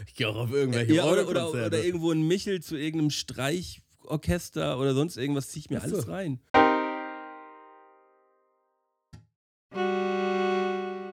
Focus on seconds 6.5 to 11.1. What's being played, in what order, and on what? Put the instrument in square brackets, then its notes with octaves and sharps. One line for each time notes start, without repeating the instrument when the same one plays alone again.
[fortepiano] C4 D#4 G4 A#4
[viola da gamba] G3 F#4